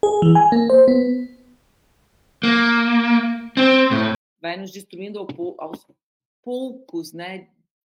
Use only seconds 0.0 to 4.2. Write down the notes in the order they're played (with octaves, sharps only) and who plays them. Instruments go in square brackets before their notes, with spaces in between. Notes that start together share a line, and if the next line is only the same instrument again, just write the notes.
[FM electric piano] G#4
E3
G#5
A#3
C5
B3
[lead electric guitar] A#3
C4
A2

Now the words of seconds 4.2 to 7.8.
vai nos destruindo aos poucos, né?